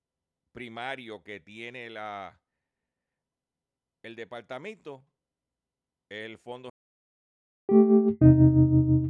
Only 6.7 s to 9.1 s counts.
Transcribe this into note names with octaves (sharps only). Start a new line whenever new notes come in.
A3 G4
E2 C3 D#4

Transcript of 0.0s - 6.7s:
primario que tiene la, el departamento es el fondo